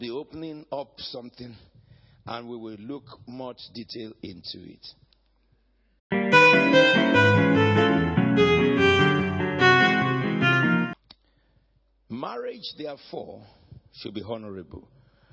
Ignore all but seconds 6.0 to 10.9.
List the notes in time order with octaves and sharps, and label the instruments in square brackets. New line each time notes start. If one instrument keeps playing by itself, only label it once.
[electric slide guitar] G3 A#3
[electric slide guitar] D#3 [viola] B4
[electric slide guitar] G3 A#3 C#4 E4
[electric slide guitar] D#3 [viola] C5
[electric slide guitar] G3 A#3 C#4 E4
[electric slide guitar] G#2 [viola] B4
[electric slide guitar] E3 G#3 C#4 F4
[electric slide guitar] G#2 [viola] A4
[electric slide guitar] E3 G#3 C#4 F4
E2
B2 F#3 A3 C#4
[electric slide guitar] E2 [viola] G#4
[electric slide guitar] B2 F#3 A3 C#4
[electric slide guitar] F#2 [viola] G4
[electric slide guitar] D3 F#3
F#2
D3 F#3
[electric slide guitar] C3 [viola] F#4
[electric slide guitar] E3 G#3 C4
C3
E3 G#3 C4
[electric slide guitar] C3 [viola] F4
[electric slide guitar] F3 A#3 D#4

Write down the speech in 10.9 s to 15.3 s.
Marriage, therefore, should be honorable.